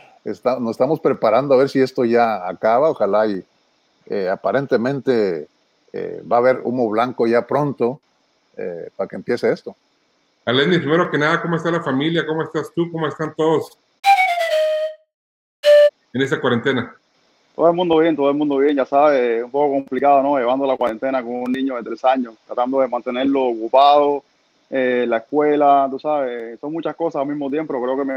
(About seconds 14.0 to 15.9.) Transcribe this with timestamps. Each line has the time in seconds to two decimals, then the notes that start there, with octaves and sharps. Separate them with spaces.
14.05 G5
14.16 F#5
14.27 F5
14.39 E5
14.50 D#5
15.64 D5